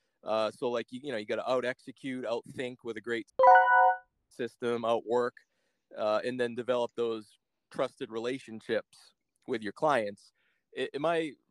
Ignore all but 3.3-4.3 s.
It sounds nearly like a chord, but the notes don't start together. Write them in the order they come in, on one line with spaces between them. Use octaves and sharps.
C5 B5 F#5 A#5 F#6